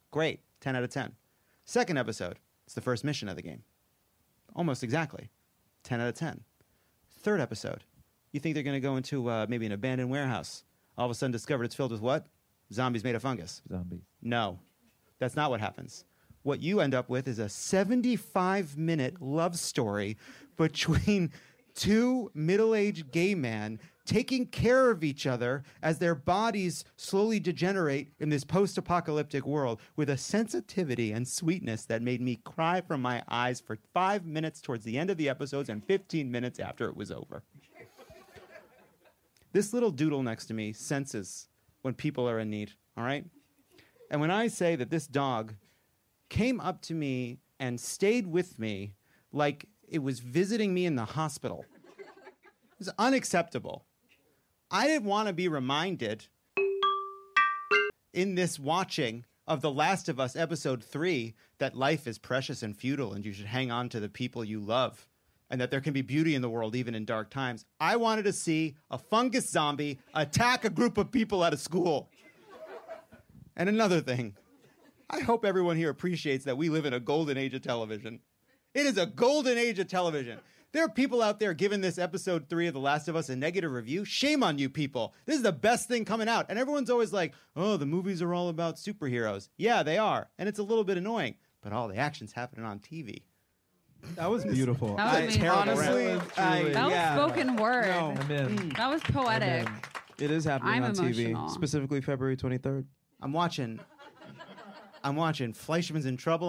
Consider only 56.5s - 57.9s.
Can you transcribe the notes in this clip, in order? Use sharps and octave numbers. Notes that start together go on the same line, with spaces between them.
G4
D6
D6 G6 A#6 B6 D7 E7
G#4 F6 G6 C7 F7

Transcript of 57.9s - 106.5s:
in this watching of The Last of Us episode 3 that life is precious and futile and you should hang on to the people you love and that there can be beauty in the world even in dark times. I wanted to see a fungus zombie attack a group of people at a school. And another thing, I hope everyone here appreciates that we live in a golden age of television. It is a golden age of television. There are people out there giving this episode three of The Last of Us a negative review. Shame on you people. This is the best thing coming out. And everyone's always like, oh, the movies are all about superheroes. Yeah, they are. And it's a little bit annoying, but all the action's happening on TV. That was beautiful. That was I- amazing. honestly, That was I- That was yeah. spoken word. No. I'm in. That was poetic. It is happening I'm on emotional. TV, specifically February 23rd. I'm watching. I'm watching Fleishman's in Trouble.